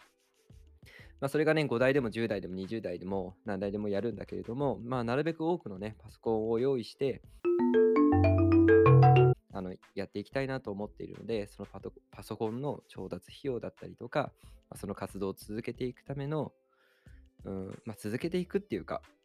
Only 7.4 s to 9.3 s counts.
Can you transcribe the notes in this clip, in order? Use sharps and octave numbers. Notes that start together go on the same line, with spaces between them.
F4
B3
A4
D4
F#2
E5
E4
E4
A4
C3
F#5
F#4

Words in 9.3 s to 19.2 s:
あのやっていきたいなと思っているので、そのパソコンの調達費用だったりとか、まあ、その活動を続けていくための、うんまあ、続けていくっていうか、